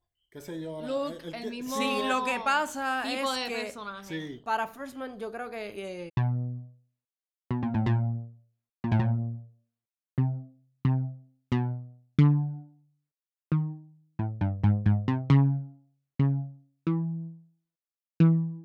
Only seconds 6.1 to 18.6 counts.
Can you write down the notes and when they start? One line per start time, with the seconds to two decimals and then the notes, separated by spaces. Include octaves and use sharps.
6.17 B2
7.51 B2
7.63 A#2
7.74 A2
7.86 A#2
8.84 A#2
8.92 A2
8.99 A#2
10.18 C3
10.85 C3
11.52 B2
12.19 D3
13.52 D#3
14.19 A2
14.41 G2
14.64 G#2
14.86 G#2
15.08 C3
15.30 C#3
16.19 C#3
16.87 E3
18.20 E3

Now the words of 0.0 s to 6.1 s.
qué sé yo. Look, el- el el que- mismo Sí, lo que pasa tipo es de que- personaje. Sí. Para First Man, yo creo que